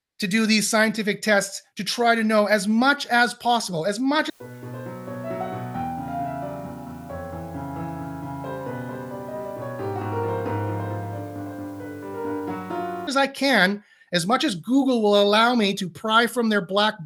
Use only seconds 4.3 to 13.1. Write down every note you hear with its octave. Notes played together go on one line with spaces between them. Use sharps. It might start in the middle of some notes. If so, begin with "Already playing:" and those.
B2 B4
B2
C5
F#3
B2 C#5
E5
F#3
F#5
B2
E2 G5
C#3
F5
C#3
E5
F#3 D5
E2
E2
F2 C#5
E3
C#3
E3
C#3
C#3
G3 C5
B2 B4
G3 C5
G3 D5
G3 D#5
D5
B2
C#5
G#2 G4
F#4
G#2
A#4
F3
C5
G#2 B4
F3
C5
F3
D3 D5
G2
C5
G2
D3 B4
G3
A#4
G2
F#3 F#4
F#3 F4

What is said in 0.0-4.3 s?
to do these scientific tests to try to know as much as possible, as much